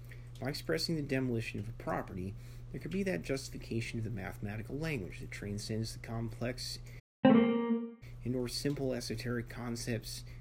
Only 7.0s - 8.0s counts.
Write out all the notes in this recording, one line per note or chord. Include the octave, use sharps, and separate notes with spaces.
C4
A3
A#3